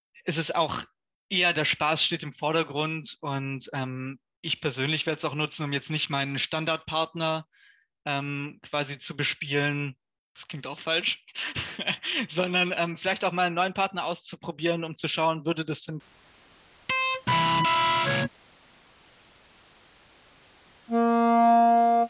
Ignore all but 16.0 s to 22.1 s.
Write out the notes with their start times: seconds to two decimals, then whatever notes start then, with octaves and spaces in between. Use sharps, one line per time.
16.90 C5
17.28 C2 E3 B5
17.65 F4 E5
18.06 C#2 A#2 C#5
20.91 A#3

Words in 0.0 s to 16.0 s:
Es ist auch eher der Spaß steht im Vordergrund und ähm, ich persönlich werde es auch nutzen, um jetzt nicht meinen Standardpartner ähm, quasi zu bespielen. Das klingt auch falsch, sondern ähm, vielleicht auch mal einen neuen Partner auszuprobieren, um zu schauen, würde das denn